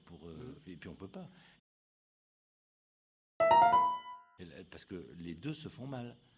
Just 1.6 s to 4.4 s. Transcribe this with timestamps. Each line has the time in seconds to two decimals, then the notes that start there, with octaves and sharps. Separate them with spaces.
3.40 E5
3.51 A#5
3.62 F5
3.72 B5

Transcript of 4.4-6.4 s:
parce que les deux se font mal.